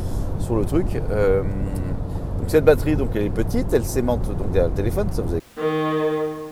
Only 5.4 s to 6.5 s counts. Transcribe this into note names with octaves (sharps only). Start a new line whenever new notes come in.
D#3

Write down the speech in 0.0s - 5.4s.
sur le truc. Euh, cette batterie, donc elle est petite, elle s'aimante donc derrière le téléphone, ça vous avez